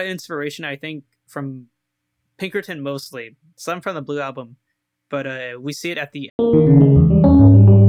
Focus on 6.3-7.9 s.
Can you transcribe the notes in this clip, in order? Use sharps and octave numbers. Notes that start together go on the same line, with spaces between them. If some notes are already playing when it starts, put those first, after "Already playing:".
A#3
D#3
C#3
G#3
E2
G3
C#4
G#2
G3
G3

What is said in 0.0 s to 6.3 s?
of inspiration, I think, from Pinkerton mostly, some from the Blue Album, but uh, we see it at the